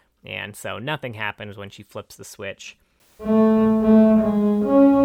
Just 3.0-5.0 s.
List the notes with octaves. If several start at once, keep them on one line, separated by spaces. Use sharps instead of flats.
A3
A3
G#3
C#4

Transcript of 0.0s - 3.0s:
And so nothing happens when she flips the switch.